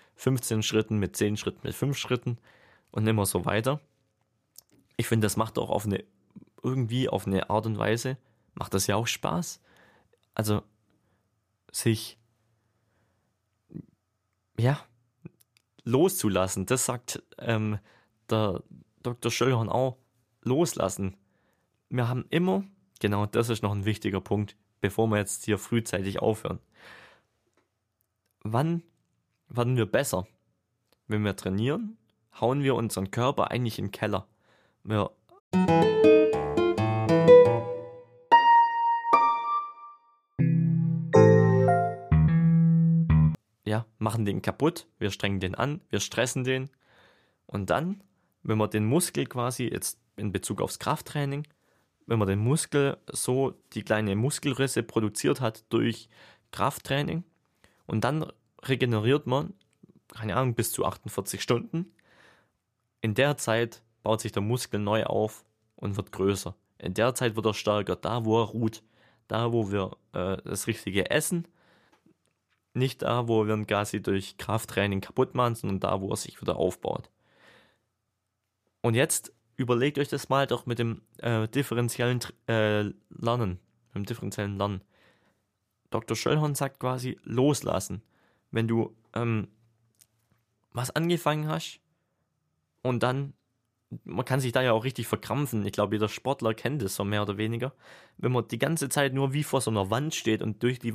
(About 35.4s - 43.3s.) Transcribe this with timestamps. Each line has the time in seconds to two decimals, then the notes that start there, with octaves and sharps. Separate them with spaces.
35.53 F#3
35.68 E3
35.82 A4
36.04 D#4
36.33 D2
36.57 F4
36.78 A2
37.09 E3
37.28 B4
37.45 A#2
38.32 A#5
39.13 D6
40.39 C3 E3
41.13 A2 E3 G4 A4 C5 A#6
41.68 F5
42.11 D#2
42.28 E3
43.09 D#2